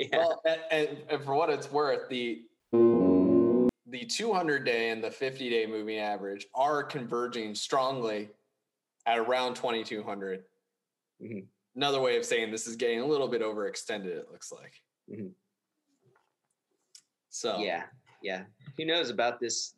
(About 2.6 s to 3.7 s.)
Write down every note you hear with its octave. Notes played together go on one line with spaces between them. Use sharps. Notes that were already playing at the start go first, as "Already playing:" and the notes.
A#2
E2
F#2
A#2
B2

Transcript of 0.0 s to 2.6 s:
yeah. Well, and, and, for what it's worth, the